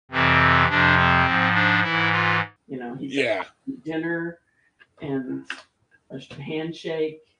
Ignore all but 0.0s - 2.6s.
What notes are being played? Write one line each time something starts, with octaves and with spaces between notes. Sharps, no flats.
F2 C3 E3 C4
F2 C3 F3 D4
C4
G#2 F3
D4
G#2 E3 E4
F4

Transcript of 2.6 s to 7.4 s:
You know, he said Yeah. dinner and a handshake.